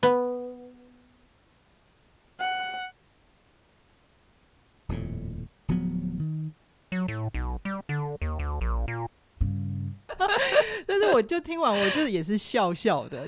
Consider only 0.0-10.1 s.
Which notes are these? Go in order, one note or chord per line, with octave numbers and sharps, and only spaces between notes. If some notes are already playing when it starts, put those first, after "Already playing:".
B3
F#5
D#1 F2 A2
D1 F3 F#3 B3
D#3
F#3
A2
B1
G3
D3
D#2
D2
A#1
A#2
G2 C#3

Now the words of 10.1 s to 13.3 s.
但是我就听完，我就也是笑笑的。